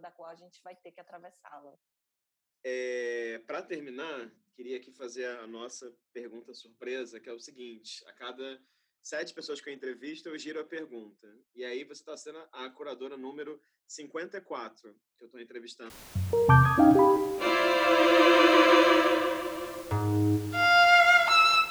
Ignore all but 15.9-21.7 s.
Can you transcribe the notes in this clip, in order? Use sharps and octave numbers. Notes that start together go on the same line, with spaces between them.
F#2
A#4
E2 C3 A5 D6 G6
D#6 G#6
C#4 D#4 F5 G5
G4 B5
E4 F4 C5 D5
G#2
F5
E6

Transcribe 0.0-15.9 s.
da qual a gente vai ter que atravessá-la. É, Para terminar, queria aqui fazer a nossa pergunta surpresa, que é o seguinte: a cada sete pessoas que eu entrevisto, eu giro a pergunta. E aí você está sendo a curadora número 54 que eu estou entrevistando.